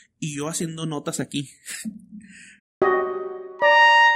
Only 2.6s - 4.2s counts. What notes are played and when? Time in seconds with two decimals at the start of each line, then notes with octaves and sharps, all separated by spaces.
2.82 F#4 G4 D#5
3.62 D5 A#5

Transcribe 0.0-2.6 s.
Y yo haciendo notas aquí.